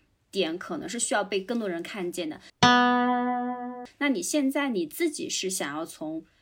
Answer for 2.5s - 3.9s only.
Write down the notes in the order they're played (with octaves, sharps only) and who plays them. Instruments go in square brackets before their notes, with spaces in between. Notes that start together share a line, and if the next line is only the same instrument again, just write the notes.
[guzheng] B3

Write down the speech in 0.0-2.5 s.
点，可能是需要被更多人看见的。